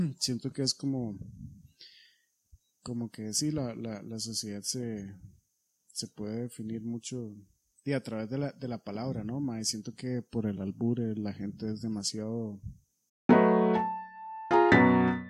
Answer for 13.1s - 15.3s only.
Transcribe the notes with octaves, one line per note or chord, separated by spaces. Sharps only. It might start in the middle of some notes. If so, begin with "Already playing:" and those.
F#3 A3 B4 D#5
A5
F4 G#4 F5 G#5 A#5
F#2 B2 F#3 B4 A6 B6